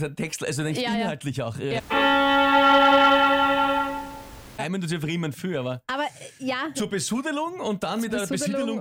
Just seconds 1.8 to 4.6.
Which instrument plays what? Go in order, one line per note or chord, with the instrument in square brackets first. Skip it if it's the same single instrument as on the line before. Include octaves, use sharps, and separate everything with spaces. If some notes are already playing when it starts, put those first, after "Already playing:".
[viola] C#4 A5